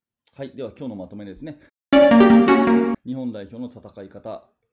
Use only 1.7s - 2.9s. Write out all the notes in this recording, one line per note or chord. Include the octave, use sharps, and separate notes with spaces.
C#4 D5
A#3
G4
A#3
C#4 F#4
A#3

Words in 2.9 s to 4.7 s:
日本代表の戦い方